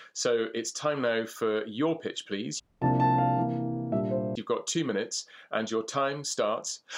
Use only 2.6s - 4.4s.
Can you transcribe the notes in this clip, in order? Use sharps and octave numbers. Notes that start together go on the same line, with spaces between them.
C2 C3 F3 A#3 D4 A5
A5
F5
C3 E3 A#3
A#2 G3 D4 E5
C5